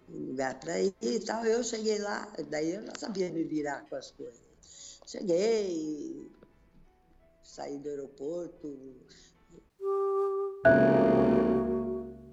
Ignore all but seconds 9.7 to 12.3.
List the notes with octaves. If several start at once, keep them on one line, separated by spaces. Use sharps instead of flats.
G4
F1 C#2 C#3 A#3 F#4 E5 F#6 G#6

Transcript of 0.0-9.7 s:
um lugar para ir e tal. Eu cheguei lá, daí eu já sabia me virar com as coisas. Cheguei, saí do aeroporto,